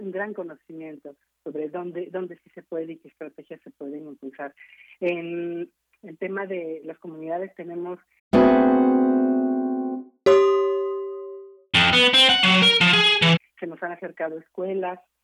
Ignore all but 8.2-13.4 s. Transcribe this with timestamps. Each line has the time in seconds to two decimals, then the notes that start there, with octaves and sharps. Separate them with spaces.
8.33 A3 B3 C4 D4 F#4 G#4
10.26 G4 C#5 C6 D#6
11.74 F2
11.93 B3
12.14 C4
12.29 F#5
12.43 F#3
12.62 A#4
12.81 F3
12.93 G#4
13.22 E3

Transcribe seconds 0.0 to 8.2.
un gran conocimiento sobre dónde, dónde sí se puede y qué estrategias se pueden impulsar. En el tema de las comunidades tenemos,